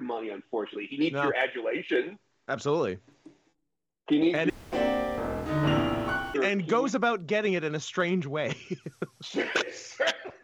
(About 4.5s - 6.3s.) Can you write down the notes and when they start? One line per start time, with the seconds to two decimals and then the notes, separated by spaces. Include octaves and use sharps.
4.72 A#3 C4 D4 G4 D5 F#5
5.18 E1
5.46 D3 D#4
5.63 A#1 E2 A2 C3 D4 F7
6.06 G5 C#6 F#6